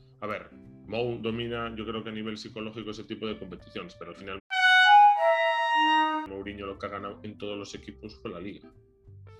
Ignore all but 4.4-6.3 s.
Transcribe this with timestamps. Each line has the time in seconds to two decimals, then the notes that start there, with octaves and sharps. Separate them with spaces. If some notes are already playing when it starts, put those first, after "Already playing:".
4.52 F#5
4.84 G#5
5.17 E5 A#5
5.74 D#4